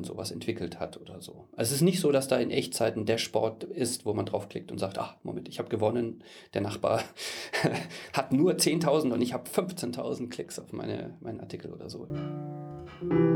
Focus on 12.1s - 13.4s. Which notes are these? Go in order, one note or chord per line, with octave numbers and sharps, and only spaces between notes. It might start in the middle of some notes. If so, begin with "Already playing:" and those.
Already playing: D3 F3
F3
C3 E3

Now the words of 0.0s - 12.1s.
sowas entwickelt hat oder so. Also es ist nicht so, dass da in Echtzeit ein Dashboard ist, wo man draufklickt und sagt, ach, Moment, ich habe gewonnen, der Nachbar hat nur 10.000 und ich habe 15.000 Klicks auf meine, meinen Artikel oder so.